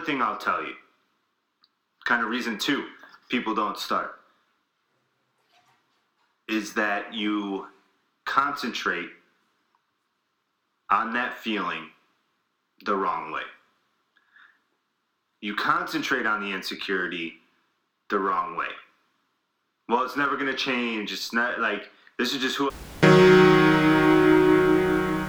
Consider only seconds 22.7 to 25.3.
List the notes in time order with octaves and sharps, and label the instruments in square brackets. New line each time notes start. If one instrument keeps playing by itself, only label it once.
[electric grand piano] D#3 F#3 [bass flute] D#4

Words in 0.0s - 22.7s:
thing I'll tell you. Kind of reason two people don't start is that you concentrate on that feeling the wrong way. You concentrate on the insecurity the wrong way. Well, it's never going to change. It's not like this is just who